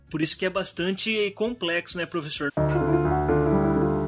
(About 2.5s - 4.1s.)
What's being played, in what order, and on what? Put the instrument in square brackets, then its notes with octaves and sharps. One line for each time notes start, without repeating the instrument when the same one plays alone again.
[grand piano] D2 [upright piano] D#4
[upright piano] F4
[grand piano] D3
[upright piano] E4
F4
[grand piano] D2
[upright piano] F#4
[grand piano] D3 [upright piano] F4
[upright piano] E4
[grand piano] G3
[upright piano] E4
[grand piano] D3
[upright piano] F4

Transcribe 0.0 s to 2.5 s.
Por isso que é bastante complexo, né, professor?